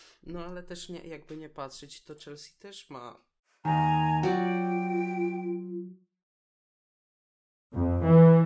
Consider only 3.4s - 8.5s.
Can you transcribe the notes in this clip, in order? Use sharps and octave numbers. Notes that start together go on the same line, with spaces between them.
D#2 D#3 G#5 A#5
F#3 F4 F#4 D5 G5
F2
E3